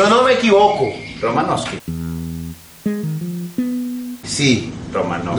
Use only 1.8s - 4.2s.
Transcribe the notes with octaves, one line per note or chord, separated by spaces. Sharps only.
E2
G#3
D#3
F3
B3